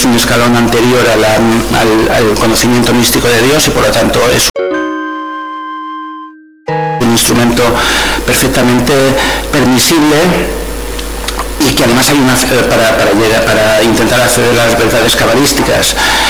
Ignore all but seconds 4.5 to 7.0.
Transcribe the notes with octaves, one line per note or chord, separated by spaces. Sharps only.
F#4 A#4 C#5
D#4 C6 G6
D#3 A#4 B4 G#5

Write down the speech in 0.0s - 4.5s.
un escalón anterior al, conocimiento místico de Dios y por lo tanto es